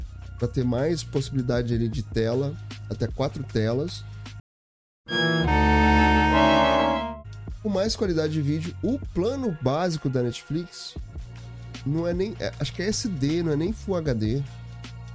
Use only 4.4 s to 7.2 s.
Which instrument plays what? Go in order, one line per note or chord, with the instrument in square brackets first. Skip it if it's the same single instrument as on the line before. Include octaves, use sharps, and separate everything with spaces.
[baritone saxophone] A#2 [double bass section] E3 [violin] G#6
[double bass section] D2 [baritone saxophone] D#4 [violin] A4 F#5
[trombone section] D#3 C#4 D4 [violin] E5 C6
[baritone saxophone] A#3